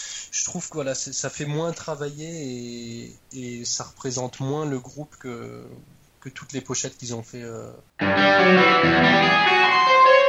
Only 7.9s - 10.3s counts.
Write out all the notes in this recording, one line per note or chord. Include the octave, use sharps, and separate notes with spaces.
G2
G3
F#3
E3
E2
G3
G#4
F#4
C6
C5
C#5